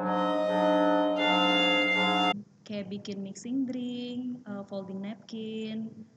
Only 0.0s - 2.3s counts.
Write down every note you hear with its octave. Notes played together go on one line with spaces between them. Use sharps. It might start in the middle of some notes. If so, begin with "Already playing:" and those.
Already playing: G#2 F#3 D4
D#5
G#2 F#3 D4
G#2 F#3 D4 F5
G#2 F#3 D4 F5